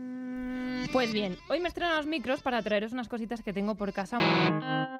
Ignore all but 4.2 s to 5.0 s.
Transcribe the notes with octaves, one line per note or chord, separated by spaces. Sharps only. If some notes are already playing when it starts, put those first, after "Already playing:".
Already playing: E3 F#3 G#3
D#3
C4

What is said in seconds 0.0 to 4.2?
Pues bien, hoy me estreno los micros para traeros unas cositas que tengo por casa